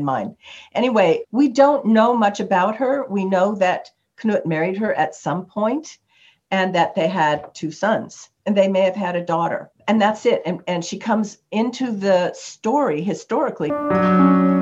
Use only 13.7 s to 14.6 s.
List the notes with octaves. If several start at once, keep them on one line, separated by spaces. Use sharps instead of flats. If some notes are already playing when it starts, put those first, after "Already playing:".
Already playing: D4
F#3
C#4